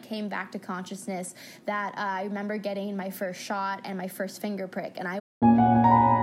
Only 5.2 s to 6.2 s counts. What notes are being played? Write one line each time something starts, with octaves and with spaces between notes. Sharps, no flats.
A#2 G#5
F#5
G#5
A#5
B5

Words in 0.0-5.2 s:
came back to consciousness that uh, I remember getting my first shot and my first finger prick, and I